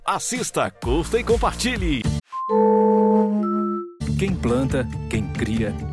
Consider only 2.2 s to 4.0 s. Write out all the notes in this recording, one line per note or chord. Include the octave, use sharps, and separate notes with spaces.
C6
G#3 A4 B4 A5
F4 E6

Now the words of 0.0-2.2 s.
Assista, curta e compartilhe.